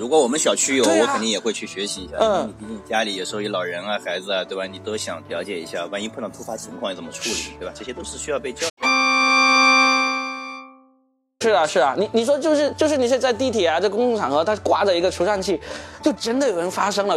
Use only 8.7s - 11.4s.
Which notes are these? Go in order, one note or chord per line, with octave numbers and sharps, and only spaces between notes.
C4 C#6 D6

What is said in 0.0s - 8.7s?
如果我们小区有，啊我肯定也会去学习一下。嗯毕竟家里有时候有老人啊、孩子啊，对吧？你都想了解一下，万一碰到突发情况要怎么处理，对吧？这些都是需要被教育。